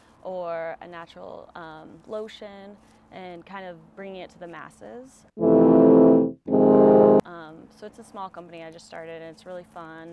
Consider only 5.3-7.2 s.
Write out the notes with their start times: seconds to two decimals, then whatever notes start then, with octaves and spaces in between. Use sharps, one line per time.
5.38 F2 C3 E3 A3 C4
6.49 F2 C3 D#3 G#3 C4